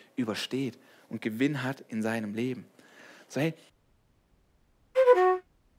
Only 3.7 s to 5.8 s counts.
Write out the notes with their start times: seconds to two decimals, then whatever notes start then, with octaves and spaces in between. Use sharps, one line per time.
4.96 C5
5.05 B4
5.15 F#4